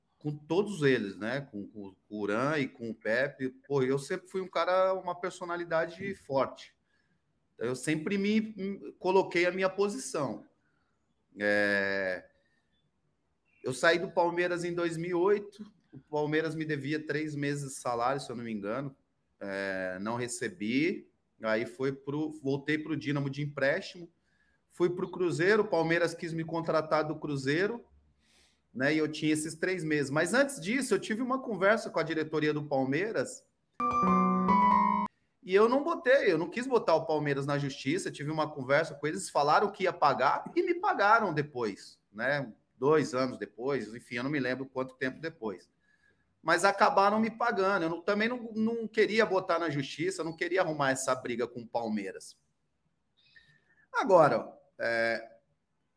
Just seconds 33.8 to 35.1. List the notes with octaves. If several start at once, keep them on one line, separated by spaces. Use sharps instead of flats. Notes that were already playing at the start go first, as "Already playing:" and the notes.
Already playing: B3 D6
D6
F#3 C6 D6
G#3 B5 C#6
B5
A#5 C6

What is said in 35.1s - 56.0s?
e eu não botei, eu não quis botar o Palmeiras na justiça. Tive uma conversa com eles, falaram que ia pagar e me pagaram depois, né? Dois anos depois, enfim, eu não me lembro quanto tempo depois. Mas acabaram me pagando. Eu não, também não, não queria botar na justiça, não queria arrumar essa briga com o Palmeiras. Agora, é,